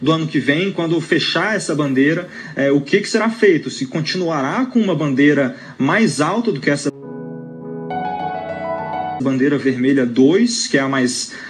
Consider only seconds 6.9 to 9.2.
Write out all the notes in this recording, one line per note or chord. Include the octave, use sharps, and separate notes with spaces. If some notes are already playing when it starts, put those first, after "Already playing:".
Already playing: C#3
E3 G#3 B3
C#3
E3 G#3 B3
F#2 F#5
G#5
D#3 A3 F#5
E5
F#2 E5
B5
D#3 A3 A5
F#5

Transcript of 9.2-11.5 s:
bandeira vermelha 2, que é a mais